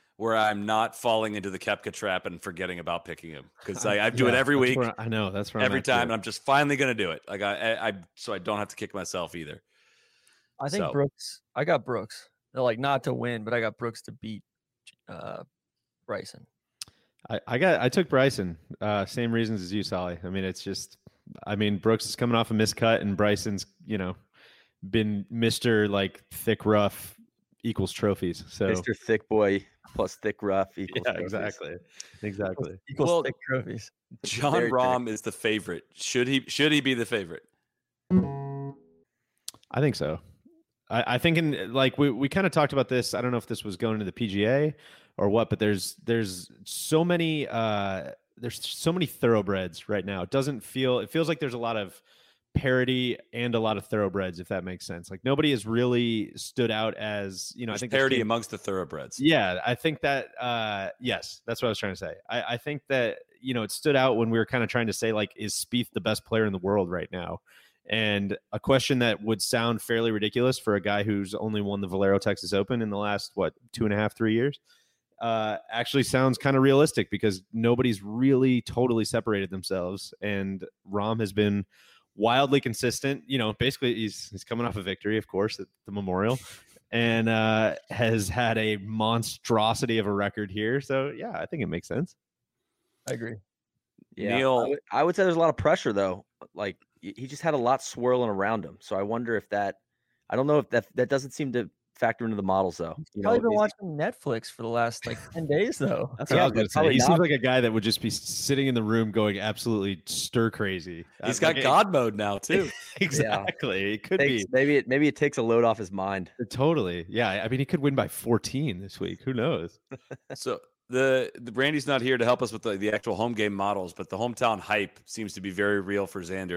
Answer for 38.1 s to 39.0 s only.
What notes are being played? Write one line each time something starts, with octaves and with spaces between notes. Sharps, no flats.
F#3
B2
C#3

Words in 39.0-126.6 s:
I think so. I, I think in like we, we kind of talked about this. I don't know if this was going to the PGA or what, but there's there's so many uh there's so many thoroughbreds right now. It doesn't feel it feels like there's a lot of parity and a lot of thoroughbreds, if that makes sense. Like nobody has really stood out as you know. There's I think parity amongst the thoroughbreds. Yeah, I think that uh yes, that's what I was trying to say. I, I think that you know it stood out when we were kind of trying to say like is Spieth the best player in the world right now? And a question that would sound fairly ridiculous for a guy who's only won the Valero Texas Open in the last what two and a half, three years, uh, actually sounds kind of realistic because nobody's really totally separated themselves, and Rahm has been wildly consistent. You know, basically he's he's coming off a victory, of course, at the Memorial, and uh, has had a monstrosity of a record here. So yeah, I think it makes sense. I agree. Yeah, Neil- I would, I would say there's a lot of pressure though. Like y- he just had a lot swirling around him. So I wonder if that. I don't know if that that doesn't seem to factor into the models though. You know, Probably been is- watching Netflix for the last like ten days though. That's Yeah, what I was going to say. probably He seems like a guy that would just be sitting in the room going absolutely stir crazy. He's got like, God mode now too. Exactly. It could takes- be maybe it maybe it takes a load off his mind. totally. Yeah. I mean, he could win by 14 this week. Who knows? so the the Brandy's not here to help us with the, the actual home game models, but the hometown hype seems to be very real for Xander.